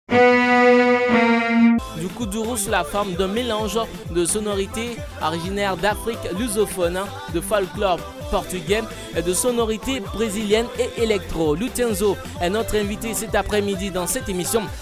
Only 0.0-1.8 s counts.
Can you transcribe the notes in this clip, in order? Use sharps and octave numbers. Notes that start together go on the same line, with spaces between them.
B3
A#3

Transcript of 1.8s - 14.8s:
du kuduro sous la forme d'un mélange de sonorités originaires d'Afrique lusophone, de folklore portugais et de sonorités brésiliennes et électro. Lutenzo est notre invité cet après-midi dans cette émission